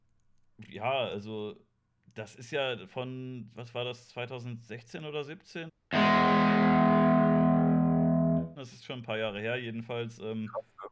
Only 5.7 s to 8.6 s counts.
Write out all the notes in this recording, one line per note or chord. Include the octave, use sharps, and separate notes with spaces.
E2 G#3